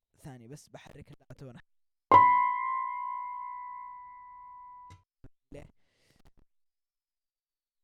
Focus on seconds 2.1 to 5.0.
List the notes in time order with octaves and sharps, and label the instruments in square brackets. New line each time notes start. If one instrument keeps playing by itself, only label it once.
[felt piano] B5 C6